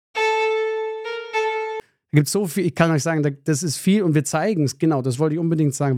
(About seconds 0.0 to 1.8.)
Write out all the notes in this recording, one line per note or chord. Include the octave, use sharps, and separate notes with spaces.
A4
A#4
A4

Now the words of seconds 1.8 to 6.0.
Da gibt es so viel, ich kann euch sagen, das ist viel und wir zeigen es, genau, das wollte ich unbedingt sagen.